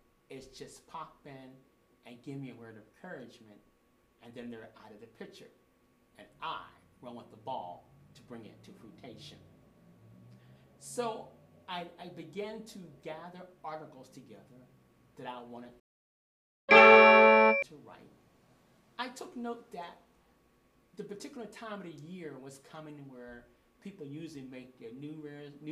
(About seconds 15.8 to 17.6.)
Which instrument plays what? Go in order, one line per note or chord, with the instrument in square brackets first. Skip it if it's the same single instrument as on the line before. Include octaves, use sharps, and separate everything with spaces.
[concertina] A3 [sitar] G4 A4 [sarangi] C#5 [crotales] D7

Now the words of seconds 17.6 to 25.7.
to write. I took note that the particular time of the year was coming where people usually make their New Year's, New